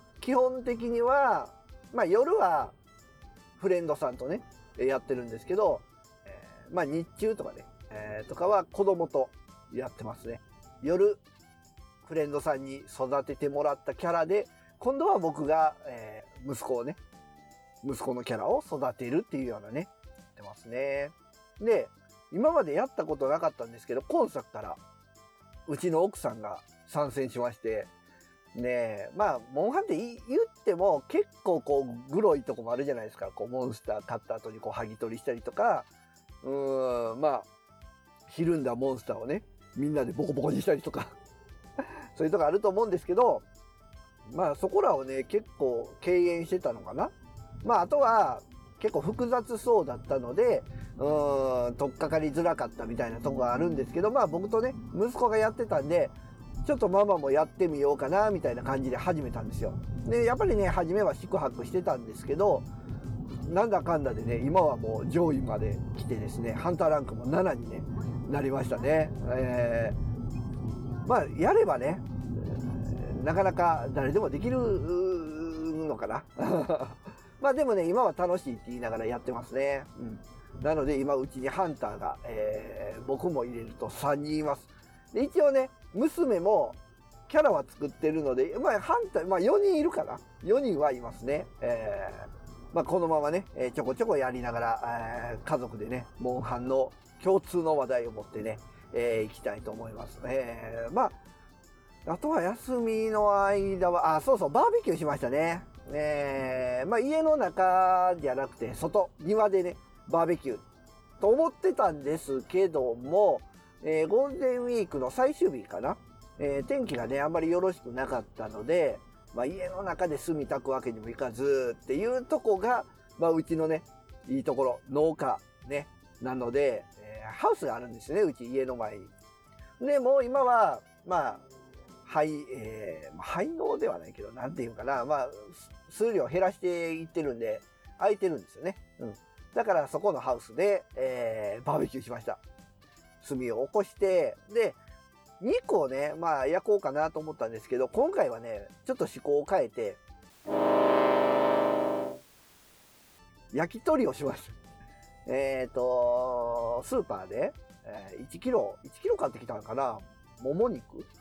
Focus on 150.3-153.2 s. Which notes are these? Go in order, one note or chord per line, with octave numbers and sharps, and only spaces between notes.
D#2 C3 G#3 D#4 E4 D5